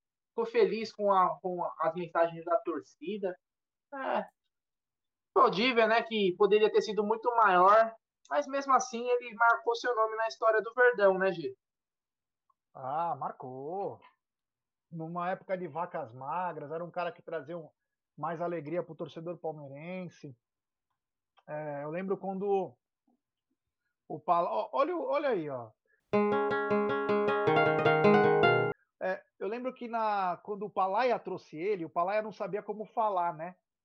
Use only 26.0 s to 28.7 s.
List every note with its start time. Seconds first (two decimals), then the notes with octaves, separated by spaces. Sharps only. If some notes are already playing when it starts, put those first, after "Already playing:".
26.13 G#3
26.32 C#4
26.51 C#4
26.70 G#3
26.89 C#4
27.09 G#3
27.28 C#4 D#5
27.47 D#3
27.56 F5
27.66 D#3
27.79 D#5
27.85 D#3 F5
28.04 G#3
28.14 F#5
28.24 D#3
28.43 B2 F5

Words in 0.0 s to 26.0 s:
ficou feliz com, a, com as mensagens da torcida. É. O Dívia, né, que poderia ter sido muito maior, mas mesmo assim ele marcou seu nome na história do Verdão, né, Gê? Ah, marcou. Numa época de vacas magras, era um cara que trazia um, mais alegria para o torcedor palmeirense. É, eu lembro quando o Pala... olha, olha aí, ó.